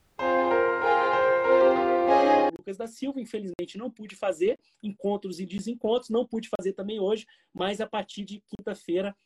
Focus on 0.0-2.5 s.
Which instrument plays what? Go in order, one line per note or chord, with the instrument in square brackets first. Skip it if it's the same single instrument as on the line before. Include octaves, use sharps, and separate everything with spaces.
[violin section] C4 F4 G#4 [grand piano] C5
[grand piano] C5
A#4
[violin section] F4 G#4 C5 G5 [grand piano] A#4
[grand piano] C5
[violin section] C4 F4 C5 [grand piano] A#4
[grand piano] G4
F4
[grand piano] C#4 [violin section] G#4 C5 D#5 G#5
[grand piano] D#4